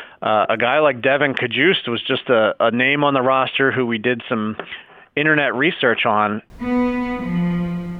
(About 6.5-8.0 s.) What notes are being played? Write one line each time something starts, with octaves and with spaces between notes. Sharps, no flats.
B3
F3